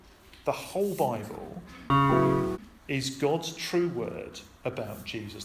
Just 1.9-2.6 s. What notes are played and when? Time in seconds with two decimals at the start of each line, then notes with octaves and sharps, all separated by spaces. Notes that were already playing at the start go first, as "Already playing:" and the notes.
Already playing: C#3
2.09 A2 F#3 B3 E4